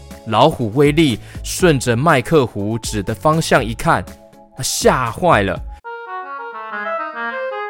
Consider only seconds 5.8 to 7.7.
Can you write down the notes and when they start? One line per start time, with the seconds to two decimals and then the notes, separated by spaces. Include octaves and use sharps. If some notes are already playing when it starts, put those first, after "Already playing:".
5.85 A#4
6.07 F#4
6.24 C#4
6.39 A#4
6.53 A3
6.72 G#3
6.85 E5
6.99 D#4
7.15 A#3
7.32 C5
7.51 G#4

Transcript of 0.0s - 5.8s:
老虎威力顺着麦克胡指的方向一看，他吓坏了，